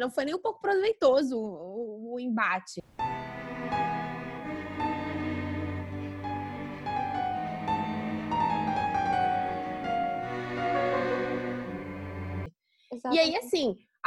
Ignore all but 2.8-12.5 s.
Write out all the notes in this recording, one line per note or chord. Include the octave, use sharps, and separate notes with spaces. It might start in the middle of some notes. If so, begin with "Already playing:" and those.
C3 E3 G#3 B3 A5
G#5
F#2 D3 G3 B3 D#4
A5
G2 D3 G3 B3 D4
G#5
G#5
G5
F#5
G#2 E3 A3 C4 D#4
A5
A#5
A5
G#5
G5
G#2 D#3 F#3 A#3 C#4 G#5
G5
G5
F#5
F5
B2 G3 B3 D4 F#4
F5
C#5
C5
B4
F#2 D3 G3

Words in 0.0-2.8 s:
Não foi nem um pouco proveitoso o, o- embate.